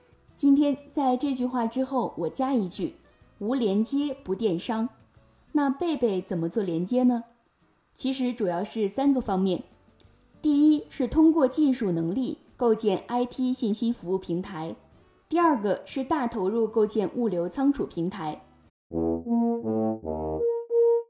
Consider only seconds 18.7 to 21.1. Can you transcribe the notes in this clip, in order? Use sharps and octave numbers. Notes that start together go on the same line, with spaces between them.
E2
A#3
A2
D#2
A#4
A#4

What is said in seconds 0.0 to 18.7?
今天在这句话之后，我加一句：无连接不电商。那贝贝怎么做连接呢？其实主要是三个方面：第一是通过技术能力构建 IT 信息服务平台；第二个是大投入构建物流仓储平台；